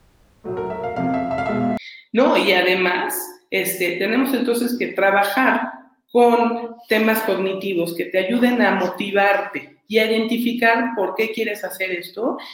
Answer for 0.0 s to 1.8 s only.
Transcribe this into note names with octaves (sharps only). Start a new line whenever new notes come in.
A2 F#3 A3
A#4
E5
F5
F2 C3 F3 F5
E5
E5
F5
B2 G#3 E5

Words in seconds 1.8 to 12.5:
No, y además, este, tenemos entonces que trabajar con temas cognitivos que te ayuden a motivarte y identificar por qué quieres hacer esto